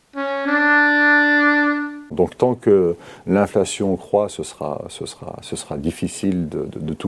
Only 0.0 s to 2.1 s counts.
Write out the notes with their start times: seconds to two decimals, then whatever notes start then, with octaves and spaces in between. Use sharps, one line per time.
0.16 C#4
0.46 D4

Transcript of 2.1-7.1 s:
Donc tant que l'inflation croît, ce sera, ce sera, ce sera difficile de, de tout